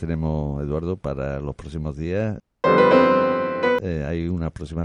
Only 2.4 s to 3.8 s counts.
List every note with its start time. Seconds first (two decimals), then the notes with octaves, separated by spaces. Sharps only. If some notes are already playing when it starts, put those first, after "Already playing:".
2.64 F2 D3 G3 B3 C5
2.78 B4
2.91 C4 C5
3.63 B3 B4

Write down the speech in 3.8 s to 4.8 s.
Eh, ¿Hay una próxima